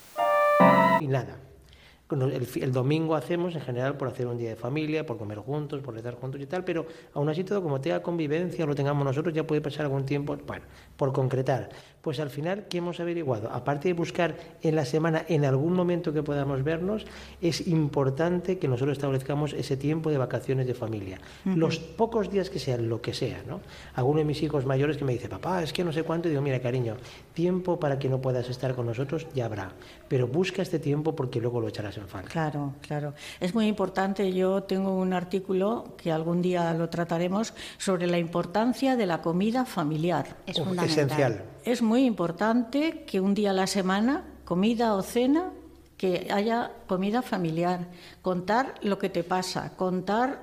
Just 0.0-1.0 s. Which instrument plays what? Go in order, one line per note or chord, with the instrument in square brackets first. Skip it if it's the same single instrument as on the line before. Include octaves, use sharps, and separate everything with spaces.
[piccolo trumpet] D5 [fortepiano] F5 G5 A#5
[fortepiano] C#2 F#2 [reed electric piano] C4 [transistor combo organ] E5 A#5 B5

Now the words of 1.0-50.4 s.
y nada. El, el, domingo hacemos en general por hacer un día de familia, por comer juntos, por estar juntos y tal, pero aún así todo como tenga convivencia, lo tengamos nosotros, ya puede pasar algún tiempo, bueno, por concretar. Pues al final, ¿qué hemos averiguado? Aparte de buscar en la semana, en algún momento que podamos vernos, es importante que nosotros establezcamos ese tiempo de vacaciones de familia. Los pocos días que sean, lo que sea, ¿no? Alguno de mis hijos mayores que me dice, papá, es que no sé cuánto, y digo, mira, cariño, tiempo para que no puedas estar con nosotros ya habrá, pero busca este tiempo porque luego lo echarás Claro, claro. Es muy importante, yo tengo un artículo que algún día lo trataremos sobre la importancia de la comida familiar. Es fundamental. Esencial. Es muy importante que un día a la semana, comida o cena, que haya comida familiar, contar lo que te pasa, contar,